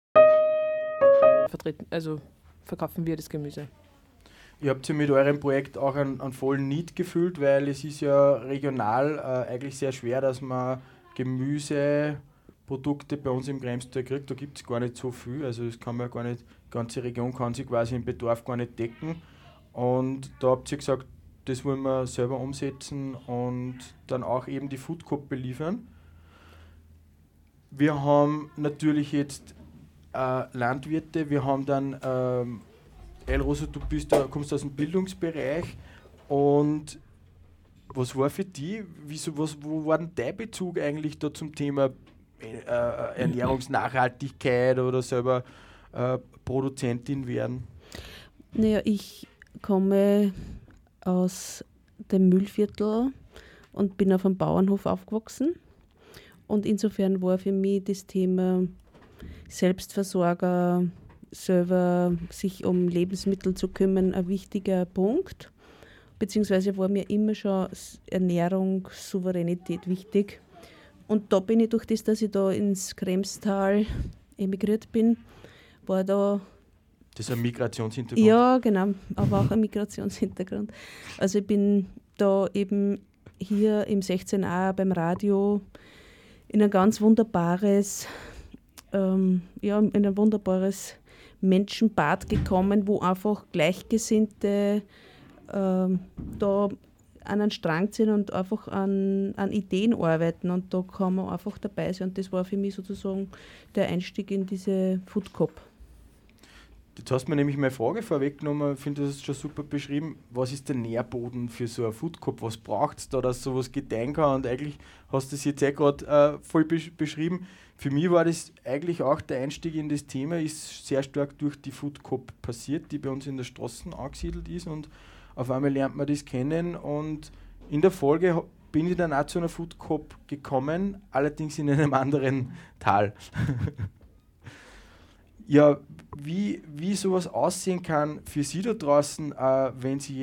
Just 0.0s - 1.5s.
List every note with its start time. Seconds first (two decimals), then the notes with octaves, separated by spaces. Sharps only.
0.16 D#5
1.01 C#5
1.22 D#5